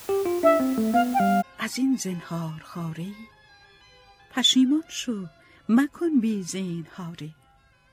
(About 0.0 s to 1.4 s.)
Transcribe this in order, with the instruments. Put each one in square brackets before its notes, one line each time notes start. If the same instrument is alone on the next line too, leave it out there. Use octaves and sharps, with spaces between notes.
[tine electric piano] G4
F4
[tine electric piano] D4 [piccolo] E5
[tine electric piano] C4
A3
[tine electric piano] B3 [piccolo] F5
[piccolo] G5
[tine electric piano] G3 [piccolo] F5